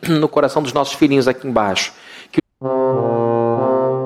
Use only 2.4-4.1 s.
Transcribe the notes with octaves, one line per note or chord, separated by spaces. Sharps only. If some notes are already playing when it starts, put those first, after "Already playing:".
C3
A#2
C3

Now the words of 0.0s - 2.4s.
no coração dos nossos filhinhos aqui embaixo. Que